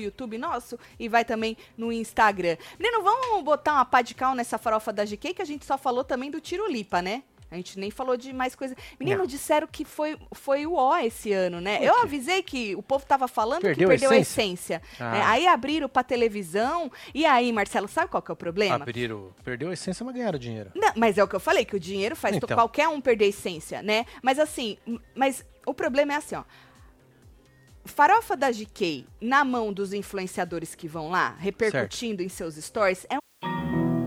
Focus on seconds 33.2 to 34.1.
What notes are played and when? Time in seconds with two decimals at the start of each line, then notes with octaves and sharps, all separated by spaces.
33.43 E2 F#3 A#5 D6 A#6
33.58 D#2
33.73 B2 E3 E4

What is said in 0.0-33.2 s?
YouTube nosso e vai também no Instagram. Menino, vamos botar uma pá de cal nessa farofa da GK, que a gente só falou também do Tirulipa, né? A gente nem falou de mais coisa. Menino, Não. disseram que foi, foi o ó esse ano, né? Eu avisei que o povo tava falando Perdeu que a perdeu a essência? essência. Ah. né? Aí abriram pra televisão. E aí, Marcelo, sabe qual que é o problema? Abriram, perdeu a essência, mas ganharam dinheiro. Não, mas é o que eu falei, que o dinheiro faz Então. qualquer um perder a essência, né? Mas assim, mas o problema é assim, ó. Farofa da GK na mão dos influenciadores que vão lá, repercutindo em seus stories, é